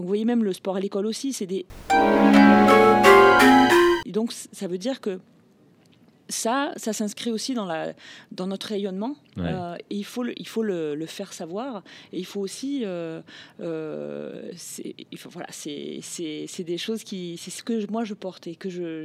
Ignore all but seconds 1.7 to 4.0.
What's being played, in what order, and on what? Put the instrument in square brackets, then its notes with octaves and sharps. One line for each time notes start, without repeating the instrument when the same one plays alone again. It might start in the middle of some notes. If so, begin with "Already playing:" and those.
[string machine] G#3 C#4 [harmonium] D4 E4 A#4 [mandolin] G5
[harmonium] A#2 F#5 G#5 [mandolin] E4 F#4 G6
[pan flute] A4 [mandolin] C#5 E6
[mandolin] F4 C5 C#5 [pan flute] G4 [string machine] B5 G6
[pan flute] C4 [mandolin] G#4
[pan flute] F4 [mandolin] A#5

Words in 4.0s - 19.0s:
donc ça veut dire que ça, ça s'inscrit aussi dans, la, dans notre rayonnement. Euh, et il faut, le, il faut le, le, faire savoir. Et il faut aussi. Euh, euh, il faut, voilà, c'est des choses qui. C'est ce que moi je porte et que je,